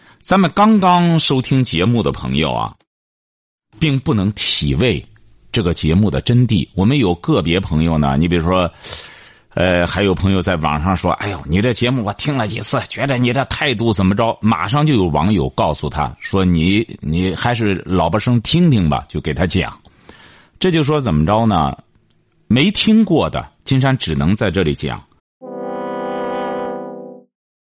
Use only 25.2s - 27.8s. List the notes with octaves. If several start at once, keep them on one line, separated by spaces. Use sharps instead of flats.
E3 G3 B3 C4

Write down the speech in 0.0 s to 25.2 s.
咱们刚刚收听节目的朋友啊，并不能体味这个节目的真谛。我们有个别朋友呢，你比如说，呃，还有朋友在网上说：“哎呦，你这节目我听了几次，觉得你这态度怎么着？”马上就有网友告诉他说：“你你还是老巴声听听吧。”就给他讲，这就说怎么着呢？没听过的，金山只能在这里讲：